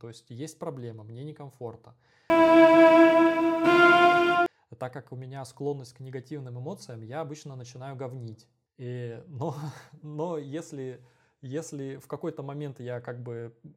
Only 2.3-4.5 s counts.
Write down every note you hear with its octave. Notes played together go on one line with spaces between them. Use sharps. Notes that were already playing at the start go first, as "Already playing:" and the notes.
Already playing: E4
F4